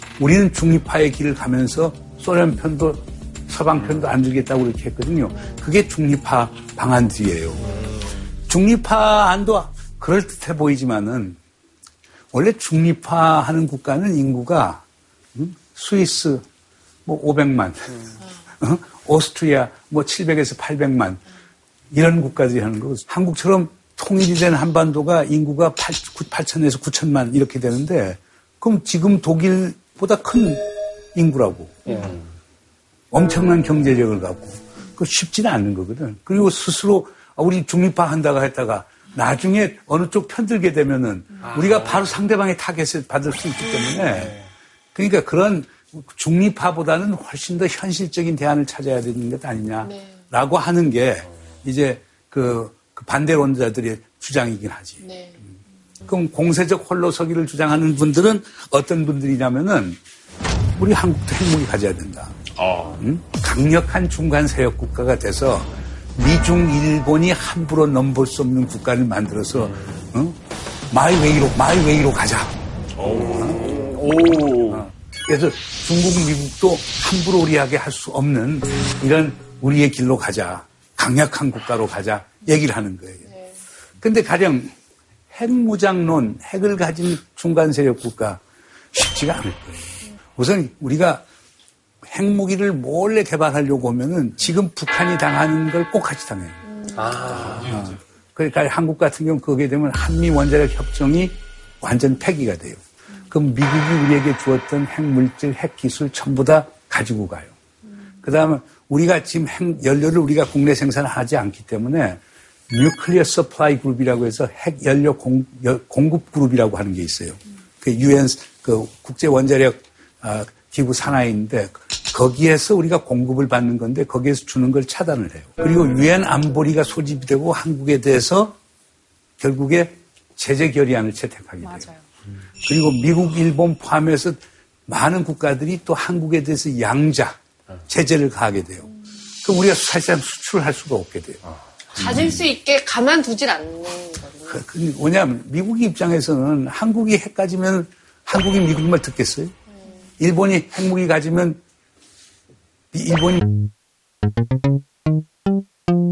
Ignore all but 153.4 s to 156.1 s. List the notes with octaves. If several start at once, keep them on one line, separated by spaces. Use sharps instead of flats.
G#2
G#2
A#2
C3
C#3
D#3
G3
F3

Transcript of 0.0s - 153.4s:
우리는 중립화의 길을 가면서 소련 편도 서방 편도 안 들겠다고 그렇게 했거든요. 그게 중립화 방안들이에요. 중립화 안도 그럴 듯해 보이지만은 원래 중립화하는 국가는 인구가 음? 스위스 뭐 500만, 어? 오스트리아 뭐 700에서 800만 이런 국가들이 하는 거고 한국처럼 통일이 된 한반도가 인구가 8, 8천에서 9천만 이렇게 되는데 그럼 지금 독일보다 큰 인구라고. 엄청난 경제력을 갖고. 그 쉽지는 않는 거거든. 그리고 스스로 아, 우리 중립화 한다고 했다가 나중에 어느 쪽 편들게 되면은 우리가 바로 상대방의 타겟을 받을 수 있기 때문에. 그러니까 그런 중립화보다는 훨씬 더 현실적인 대안을 찾아야 되는 것 아니냐라고 하는 게 이제 그, 그 반대론자들의 주장이긴 하지. 음. 그럼 공세적 홀로서기를 주장하는 분들은 어떤 분들이냐면은 우리 한국도 핵무기 가져야 된다. 음? 강력한 중간 세력 국가가 돼서 미중 일본이 함부로 넘볼 수 없는 국가를 만들어서 어? 마이웨이로 마이웨이로 가자. 오. 어? 그래서 중국, 미국도 함부로 우리한테 할수 없는 이런 우리의 길로 가자. 강력한 국가로 가자. 얘기를 하는 거예요. 근데 가령 핵무장론, 핵을 가진 중간 세력 국가 쉽지가 않을 거예요. 우선 우리가 핵무기를 몰래 개발하려고 하면은 지금 북한이 당하는 걸꼭 같이 당해요. 아. 어. 그러니까 한국 같은 경우 그게 되면 한미 원자력 협정이 완전 폐기가 돼요. 그럼 미국이 우리에게 주었던 핵물질, 핵기술 전부 다 가지고 가요. 그 다음에 우리가 지금 핵 연료를 우리가 국내 생산하지 않기 때문에 Nuclear Supply Group이라고 해서 핵 연료 공, 공급 그룹이라고 하는 게 있어요. 그 유엔 그 국제 원자력 아, 기구 산하에 있는데 거기에서 우리가 공급을 받는 건데 거기에서 주는 걸 차단을 해요. 그리고 유엔 안보리가 소집이 되고 한국에 대해서 결국에 제재 결의안을 채택하게 돼요. 맞아요. 그리고 미국, 일본 포함해서 많은 국가들이 또 한국에 대해서 양자 제재를 가하게 돼요. 그럼 우리가 사실상 수출을 할 수가 없게 돼요. 가질 수 있게 가만두질 않는 거예요. 그, 그, 뭐냐면 미국 입장에서는 한국이 핵 가지면 한국이 미국 말 듣겠어요? 일본이 핵무기 가지면 일본이